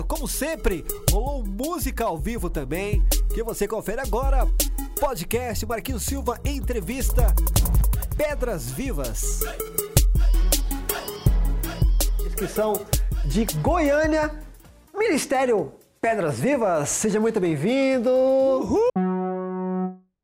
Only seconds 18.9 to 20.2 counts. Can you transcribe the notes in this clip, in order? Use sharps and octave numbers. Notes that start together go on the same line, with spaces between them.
F#3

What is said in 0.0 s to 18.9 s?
como sempre, rolou música ao vivo também, que você confere agora. Podcast Marquinhos Silva Entrevista Pedras Vivas. Inscrição de Goiânia, Ministério Pedras Vivas. Seja muito bem-vindo.